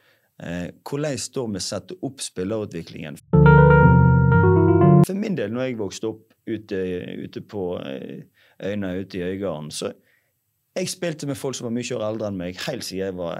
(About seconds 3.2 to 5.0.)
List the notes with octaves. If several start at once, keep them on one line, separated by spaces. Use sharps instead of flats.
D2 D3 F3 A4
A#4
B4
A#4
E2 C3 F3
G2 E3 A#4
F#4
E4
F4
D3 F#3 F4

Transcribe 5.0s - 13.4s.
For min del, når jeg vokste opp ute, ute på eh, øyene ute i Øygarden, så jeg spilte med folk som var mye år eldre enn meg, helt siden jeg var